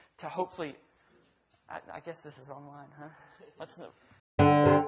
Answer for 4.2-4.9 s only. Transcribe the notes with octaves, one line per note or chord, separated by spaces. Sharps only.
D3
C3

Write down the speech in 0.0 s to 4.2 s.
to hopefully, I, I guess this is online, huh? Let's.